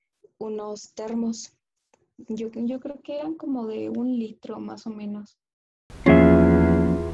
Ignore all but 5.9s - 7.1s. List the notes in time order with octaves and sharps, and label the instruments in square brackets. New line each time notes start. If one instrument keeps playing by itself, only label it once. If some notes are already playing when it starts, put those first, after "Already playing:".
[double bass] E2 [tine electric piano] F3 A#3 [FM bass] C#4 [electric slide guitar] F4 G#4 E5